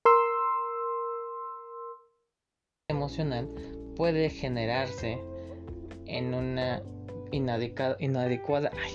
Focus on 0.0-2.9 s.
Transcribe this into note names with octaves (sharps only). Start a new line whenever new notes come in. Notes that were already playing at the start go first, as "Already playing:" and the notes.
A#4 C6 E6